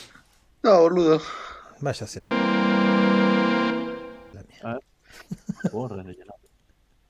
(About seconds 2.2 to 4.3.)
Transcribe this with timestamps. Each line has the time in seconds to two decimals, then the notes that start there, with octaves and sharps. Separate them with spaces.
2.31 E3 G3 A#3 C4